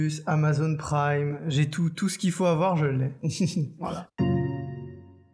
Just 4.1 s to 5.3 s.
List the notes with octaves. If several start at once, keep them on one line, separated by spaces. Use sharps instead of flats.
F#2 A#2 C#3 F#3 F4 A#5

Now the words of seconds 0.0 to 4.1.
Amazon Prime. J'ai tout, tout ce qu'il faut avoir, je l'ai. voilà.